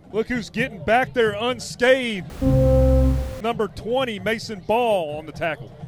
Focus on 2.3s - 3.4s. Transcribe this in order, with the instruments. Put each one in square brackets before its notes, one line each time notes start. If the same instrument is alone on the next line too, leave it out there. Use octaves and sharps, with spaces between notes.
[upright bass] C2 A2 [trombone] C4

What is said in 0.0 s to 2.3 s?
Look who's getting back there unscathed.